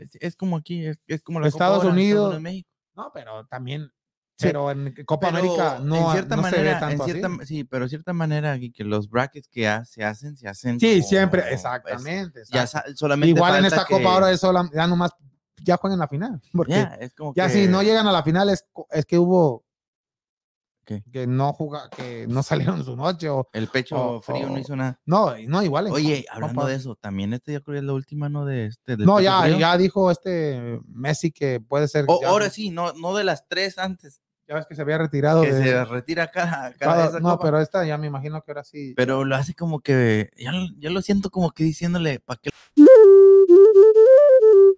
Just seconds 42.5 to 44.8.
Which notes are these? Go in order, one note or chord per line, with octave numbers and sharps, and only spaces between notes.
D4
C5
A4
G4
F4
G4
A4
G4
A4
A4
C5
D5
C5
A4
G4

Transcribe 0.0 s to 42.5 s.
se- es como aquí, es, es como la Copa Estados Oro, Unidos. México. No, pero también, Sí. pero en Copa Pero América no, en cierta no se ve manera, tanto en cierta, así. sí, pero de cierta manera que los brackets que ha- se hacen, se hacen. Sí, como- siempre, exactamente. ya solamente Igual en esta que- Copa ahora es sola, ya nomás, ya juegan la final. Porque Ya, es como ya que- si no llegan a la final es, es que hubo ¿Qué? que no juga, que no salieron su noche o El pecho o- frío o- no hizo nada. no, no igual. Oye, Copa- hablando de eso, también este ya creo que es la última, ¿no? De este. del No, ya, frío. ya dijo este Messi que puede ser. O- ahora sí, no, no de las tres antes, ya ves que se había retirado. que de- se retira cada, cada cada- esa no, copa. pero esta ya me imagino que ahora sí. Pero lo hace como que, ya, lo- ya lo siento como que diciéndole para que